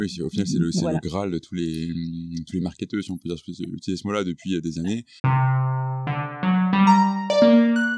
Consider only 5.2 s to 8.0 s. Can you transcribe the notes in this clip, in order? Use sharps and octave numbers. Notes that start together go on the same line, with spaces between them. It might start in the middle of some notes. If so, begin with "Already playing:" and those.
C3
D3
F#3
G3
A#5
D5
A#3
F#6